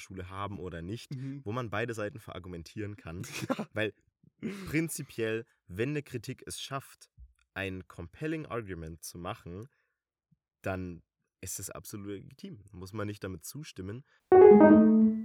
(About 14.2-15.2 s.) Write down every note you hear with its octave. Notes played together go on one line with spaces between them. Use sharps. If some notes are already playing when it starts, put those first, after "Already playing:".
F#4
G#4
G#3
D#4
A3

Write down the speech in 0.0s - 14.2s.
Schule haben oder nicht, Mhm. wo man beide Seiten verargumentieren kann. Ja. Weil prinzipiell, wenn eine Kritik es schafft, ein compelling Argument zu machen, dann ist es absolut legitim. Muss man nicht damit zustimmen,